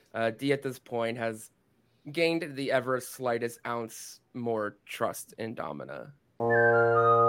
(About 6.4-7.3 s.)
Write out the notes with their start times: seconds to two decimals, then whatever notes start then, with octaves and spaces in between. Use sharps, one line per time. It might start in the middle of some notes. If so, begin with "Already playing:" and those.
Already playing: A#2
6.50 A6
6.55 G6
6.73 F6
6.95 D#6